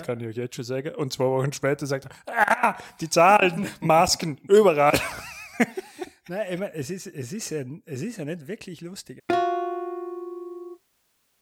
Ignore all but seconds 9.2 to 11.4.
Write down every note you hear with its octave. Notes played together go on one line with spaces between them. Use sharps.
F4 F#4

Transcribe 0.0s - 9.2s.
ja. kann ich euch jetzt schon sagen. Und zwei Wochen später sagt er, ah, die Zahlen, Masken, überall. Nein, ich meine, es ist, es, ist ja, es ist ja nicht wirklich lustig.